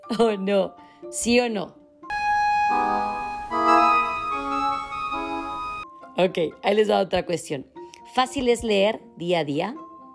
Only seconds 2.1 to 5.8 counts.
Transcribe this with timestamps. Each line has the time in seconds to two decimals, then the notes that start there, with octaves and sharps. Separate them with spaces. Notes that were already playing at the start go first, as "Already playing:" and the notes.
Already playing: G#5
2.70 G#3 B3 D#4 G4
3.50 A#3 E4 G#4 B5
3.67 E6
3.77 D#6
4.04 D#6
4.31 C#4 G#4 C#6
4.51 E6
4.71 C#6
4.91 D#6
5.11 C#4 E4 G#4 D#6